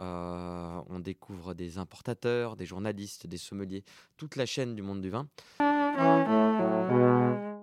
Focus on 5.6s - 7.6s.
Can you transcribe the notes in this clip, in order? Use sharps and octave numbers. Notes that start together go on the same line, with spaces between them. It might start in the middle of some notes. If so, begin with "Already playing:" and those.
Already playing: D4
E3 C#4
A2 A3
A2 F#3
B2 G#3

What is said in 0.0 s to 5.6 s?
on découvre des importateurs, des journalistes, des sommeliers, toute la chaîne du monde du vin.